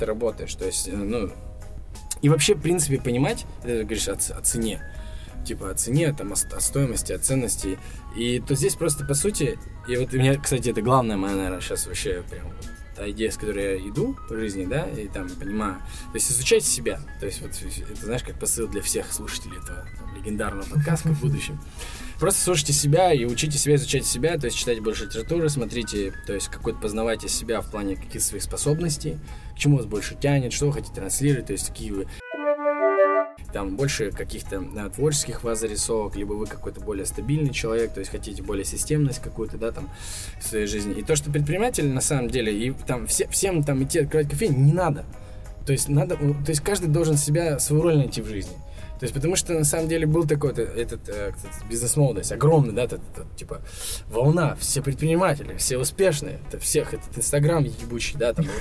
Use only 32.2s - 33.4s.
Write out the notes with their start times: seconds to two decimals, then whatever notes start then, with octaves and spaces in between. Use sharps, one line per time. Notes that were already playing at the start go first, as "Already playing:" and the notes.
Already playing: B4
32.28 E5
32.34 D4
32.45 D5
32.56 D4
32.63 D5
32.79 G4 E5
32.97 D5
33.01 D4
33.13 E5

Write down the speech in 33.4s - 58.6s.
там, больше каких-то да, творческих вас зарисовок, либо вы какой-то более стабильный человек, то есть хотите более системность какую-то, да, там, в своей жизни. И то, что предприниматель, на самом деле, и там все, всем там идти открывать кофейню, не надо. То есть надо, то есть каждый должен себя, свою роль найти в жизни. То есть, потому что на самом деле был такой этот, э, кстати, бизнес-молодость, огромный, да, этот, этот, типа, волна, все предприниматели, все успешные, это всех, этот Инстаграм ебучий, да, там,